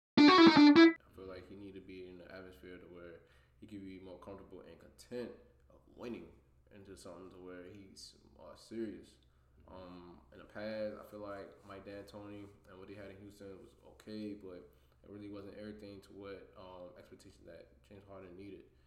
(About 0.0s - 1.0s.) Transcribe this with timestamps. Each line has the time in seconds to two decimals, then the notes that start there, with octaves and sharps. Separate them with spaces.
0.18 D4
0.28 F#4
0.38 E4
0.48 D#4
0.57 D4
0.76 E4